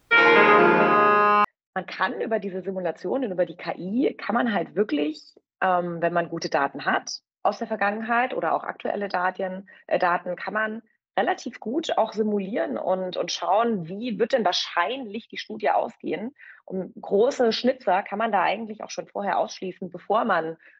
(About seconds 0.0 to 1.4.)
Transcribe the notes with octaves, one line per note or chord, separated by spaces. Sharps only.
D#2 C#3 F3 A#4
G#3
F3
G#3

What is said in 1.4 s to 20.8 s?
man kann über diese Simulation und über die KI, kann man halt wirklich ähm, wenn man gute Daten hat aus der Vergangenheit oder auch aktuelle Daten, äh, Daten, kann man relativ gut auch simulieren und, und schauen, wie wird denn wahrscheinlich die Studie ausgehen. Und große Schnitzer kann man da eigentlich auch schon vorher ausschließen, bevor man